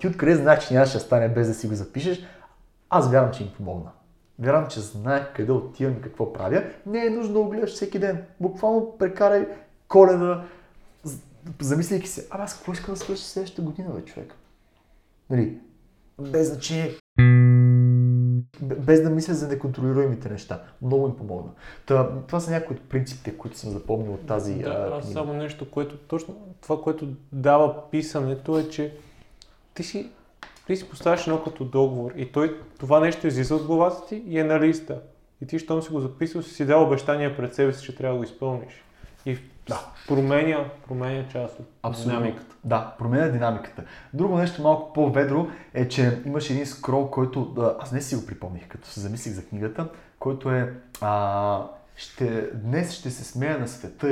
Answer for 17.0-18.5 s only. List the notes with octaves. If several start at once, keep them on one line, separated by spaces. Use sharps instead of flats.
B2